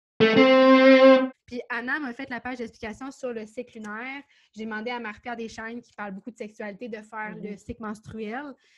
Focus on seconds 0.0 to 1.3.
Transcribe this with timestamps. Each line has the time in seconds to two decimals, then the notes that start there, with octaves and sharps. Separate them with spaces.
0.21 A3
0.37 C4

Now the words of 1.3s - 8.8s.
Puis Anna m'a fait la page d'explication sur le cycle lunaire. J'ai demandé à Marie-Pierre Deschaines, qui parle beaucoup de sexualité, de faire le mhm. cycle menstruel.